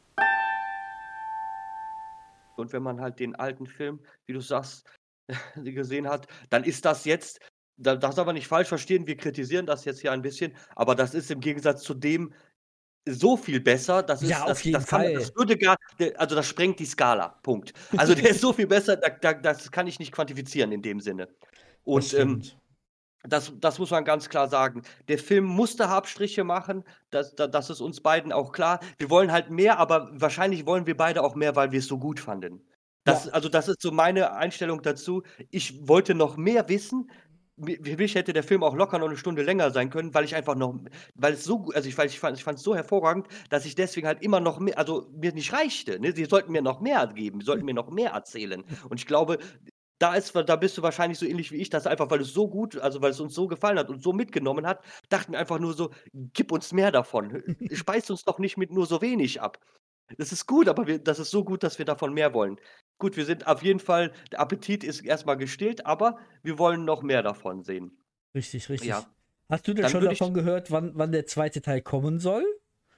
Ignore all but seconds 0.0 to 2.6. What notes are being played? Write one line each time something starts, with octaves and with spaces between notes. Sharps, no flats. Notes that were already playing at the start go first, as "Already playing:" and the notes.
G5 A5